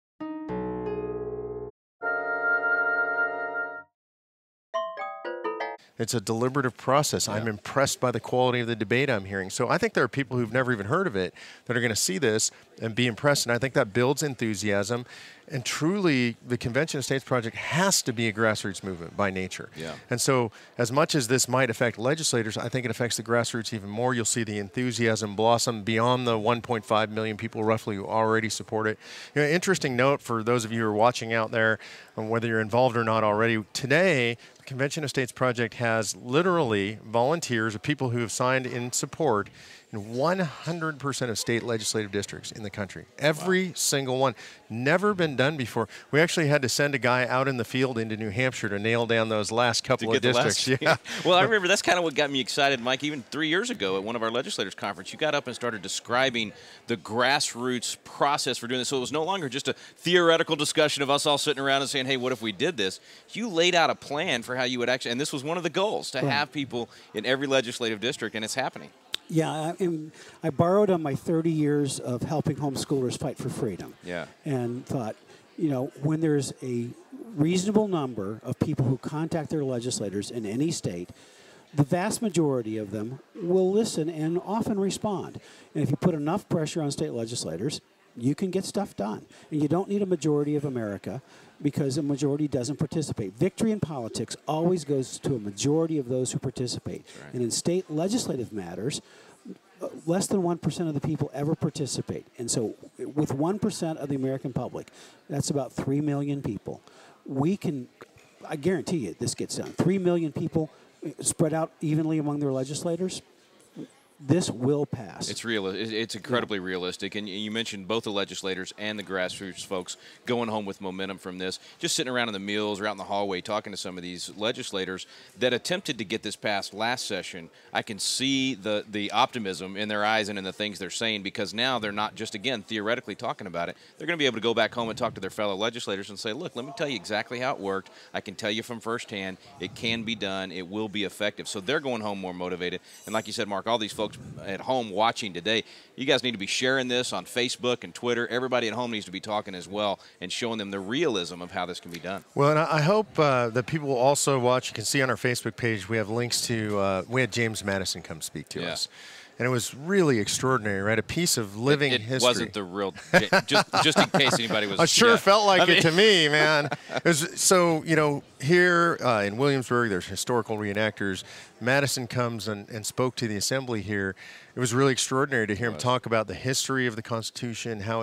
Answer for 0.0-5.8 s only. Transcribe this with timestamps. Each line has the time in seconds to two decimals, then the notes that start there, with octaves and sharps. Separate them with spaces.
0.20 D#4
0.48 B1
0.86 G#4
2.02 F#2 D3 D#5 F5 A#5 F6
4.74 E5 C6 C#6
4.97 D5 G5 D#6
5.25 F4 B4 C5 D5
5.44 E4 A4 B5
5.60 C#5 D#5 F5 F#5 G#5 A#5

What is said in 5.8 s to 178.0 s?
It's a deliberative process. I'm impressed by the quality of the debate I'm hearing. So I think there are people who've never even heard of it that are going to see this and be impressed. And I think that builds enthusiasm. And truly, the Convention of States Project has to be a grassroots movement by nature. Yeah. And so, as much as this might affect legislators, I think it affects the grassroots even more. You'll see the enthusiasm blossom beyond the 1.5 million people roughly who already support it. You know, interesting note for those of you who are watching out there, um, whether you're involved or not already, today, Convention of States Project has literally volunteers people who have signed in support in 100% of state legislative districts in the country. Every single one. Never been done before. We actually had to send a guy out in the field into New Hampshire to nail down those last couple of districts. last- yeah. well, I remember that's kind of what got me excited, Mike. Even three years ago at one of our legislators' conference, you got up and started describing the grassroots process for doing this. So it was no longer just a theoretical discussion of us all sitting around and saying, "Hey, what if we did this?" You laid out a plan for how you would actually, and this was one of the goals to have people in every legislative district, and it's happening. Yeah, I, and I borrowed on my 30 years of helping homeschoolers fight for freedom. Yeah. And thought, you know, when there's a reasonable number of people who contact their legislators in any state, the vast majority of them will listen and often respond. And if you put enough pressure on state legislators, you can get stuff done. And you don't need a majority of America because a majority doesn't participate. Victory in politics always goes to a majority of those who participate. And in state legislative matters, less than 1% of the people ever participate. And so, with 1% of the American public, that's about 3 million people. We can, I guarantee you, this gets done. 3 million people spread out evenly among their legislators, this will pass. It's real. It's incredibly realistic. And you mentioned both the legislators and the grassroots folks going home with momentum from this. Just sitting around in the meals or out in the hallway talking to some of these legislators that attempted to get this passed last session. I can see the the optimism in their eyes and in the things they're saying because now they're not just again theoretically talking about it. They're going to be able to go back home and talk to their fellow legislators and say, "Look, let me tell you exactly how it worked. I can tell you from firsthand. It can be done. It will be effective." So they're going home more motivated. And like you said, Mark, all these folks at home watching today, you guys need to be sharing this on Facebook and Twitter. Everybody at home needs to be talking as well and showing them the realism of how this can be done. Well, and I I hope uh, that people will also watch. You can see on our Facebook page we have links to. Uh, we had James Madison come speak to Yeah. us, and it was really extraordinary, right? A piece of living it history. wasn't the real. just, just in case anybody was. I sure yeah. felt like I mean- it to me, man. It was, so you know, here uh, in Williamsburg, there's historical reenactors. Madison comes and, and spoke to the assembly here. It was really extraordinary to hear him talk about the history of the Constitution, how